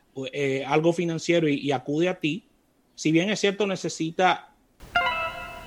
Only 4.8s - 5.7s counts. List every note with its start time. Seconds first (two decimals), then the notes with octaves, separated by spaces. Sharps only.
4.96 F5
5.01 C5
5.06 B5
5.11 E5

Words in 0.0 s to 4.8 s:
eh, algo financiero y, acude a ti, si bien es cierto, necesita,